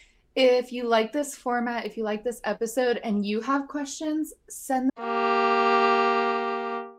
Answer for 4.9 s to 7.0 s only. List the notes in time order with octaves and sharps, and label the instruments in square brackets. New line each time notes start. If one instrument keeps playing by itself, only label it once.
[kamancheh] A#3 G4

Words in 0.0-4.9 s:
if you like this format, if you like this episode and you have questions, send